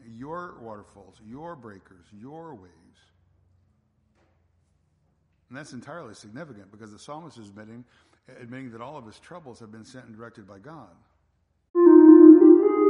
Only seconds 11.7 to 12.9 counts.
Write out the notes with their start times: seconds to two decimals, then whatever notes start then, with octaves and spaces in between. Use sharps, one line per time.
11.74 F4
11.86 D#4
11.97 D#4
12.08 F4
12.19 D#4
12.30 F4
12.41 G4
12.52 G4
12.62 G#4